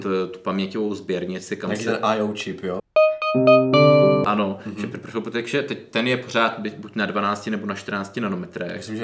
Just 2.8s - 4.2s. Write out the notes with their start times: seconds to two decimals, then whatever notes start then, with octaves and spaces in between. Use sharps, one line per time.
2.96 D#5
3.22 D#5
3.34 C3
3.47 D#5
3.73 D3 D5
4.02 G3